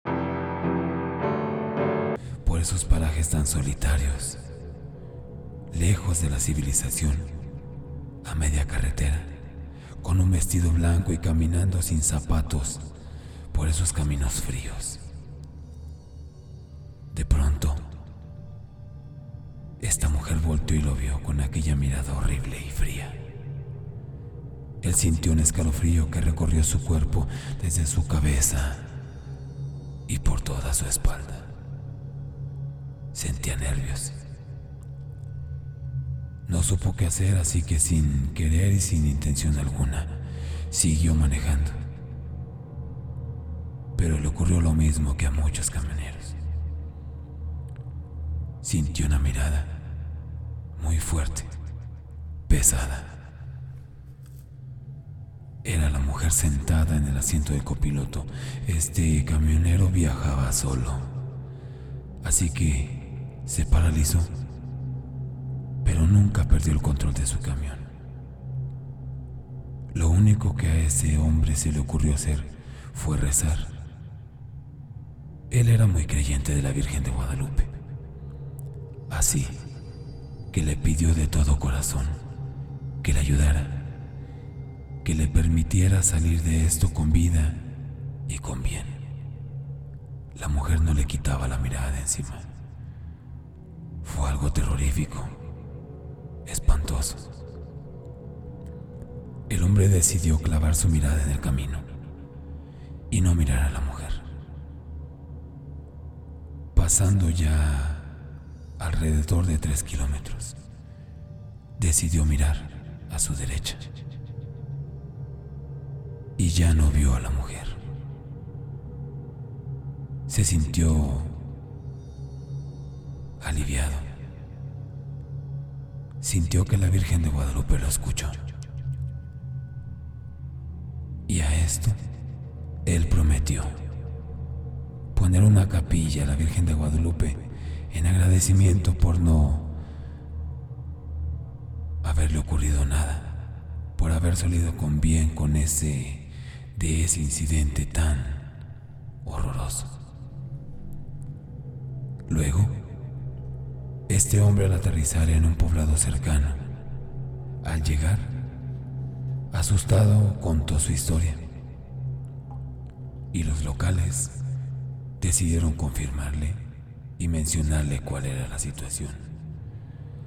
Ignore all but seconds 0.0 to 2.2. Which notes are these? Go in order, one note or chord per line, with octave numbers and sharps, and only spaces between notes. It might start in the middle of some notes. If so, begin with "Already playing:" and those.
F1 F2 C3 E3
F1 F2 C3 E3
G#1 G2 D3 F#3 A3
G#1 G2 D3 F#3 A3